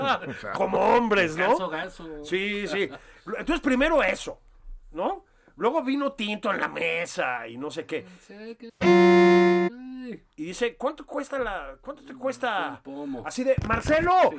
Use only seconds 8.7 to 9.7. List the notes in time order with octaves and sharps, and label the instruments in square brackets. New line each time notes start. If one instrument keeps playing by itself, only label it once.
[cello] F#3 F4